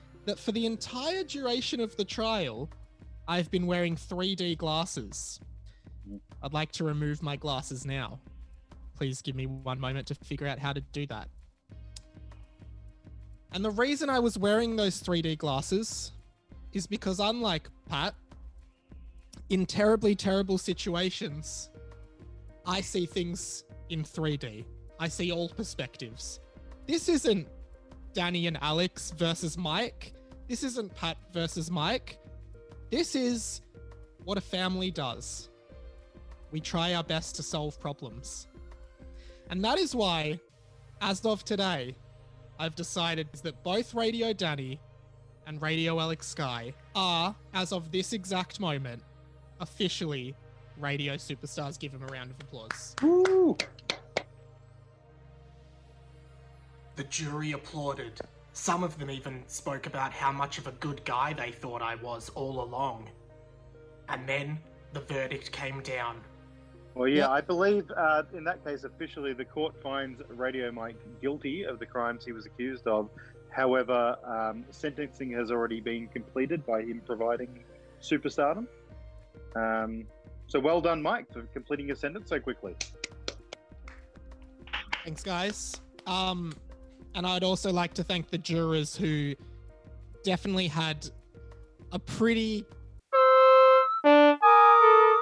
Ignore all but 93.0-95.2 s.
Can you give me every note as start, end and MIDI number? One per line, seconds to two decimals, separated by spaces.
93.14 93.82 72
93.14 93.97 88
94.05 94.31 62
94.42 95.19 70
94.42 94.73 80
94.42 95.19 86
94.42 95.19 87
94.81 95.14 69